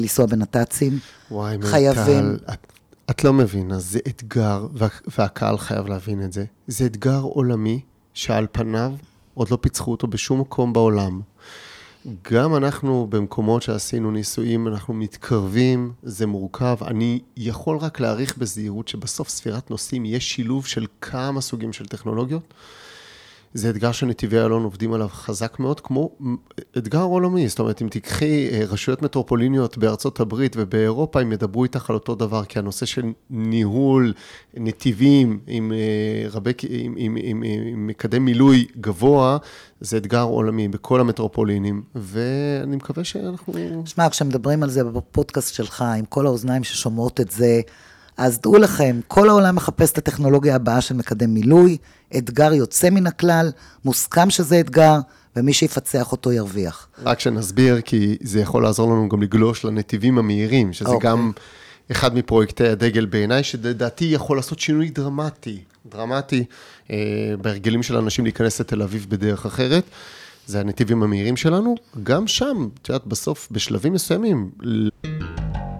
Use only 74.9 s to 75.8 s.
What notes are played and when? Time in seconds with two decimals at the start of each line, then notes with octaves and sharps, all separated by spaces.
75.04 D#3
75.20 E2
75.37 G#1
75.54 F#1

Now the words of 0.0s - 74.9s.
לנסוע בנת"צים. וואי, חייבים- מיטל, את, את לא מבינה, זה אתגר, וה, והקהל חייב להבין את זה. זה אתגר עולמי שעל פניו עוד לא פיצחו אותו בשום מקום בעולם. גם אנחנו במקומות שעשינו ניסויים, אנחנו מתקרבים, זה מורכב. אני יכול רק להעריך בזהירות שבסוף ספירת נוסעים יש שילוב של כמה סוגים של טכנולוגיות. זה אתגר שנתיבי איילון עובדים עליו חזק מאוד, כמו אתגר עולמי. זאת אומרת, אם תיקחי אה, רשויות מטרופוליניות בארצות הברית ובאירופה, הם ידברו איתך על אותו דבר, כי הנושא של ניהול נתיבים עם, אה, רבי, עם, עם, עם, עם מקדם מילוי גבוה, זה אתגר עולמי בכל המטרופולינים, ואני מקווה שאנחנו... שמע, כשמדברים על זה בפודקאסט שלך, עם כל האוזניים ששומעות את זה, אז דעו לכם, כל העולם מחפש את הטכנולוגיה הבאה של מקדם מילוי, אתגר יוצא מן הכלל, מוסכם שזה אתגר, ומי שיפצח אותו ירוויח. רק שנסביר, כי זה יכול לעזור לנו גם לגלוש לנתיבים המהירים, שזה okay. אוקיי. גם אחד מפרויקטי הדגל בעיניי, שלדעתי יכול לעשות שינוי דרמטי, דרמטי, אה, בהרגלים של אנשים להיכנס לתל אביב בדרך אחרת. זה הנתיבים המהירים שלנו, גם שם, את יודעת, בסוף, בשלבים מסוימים,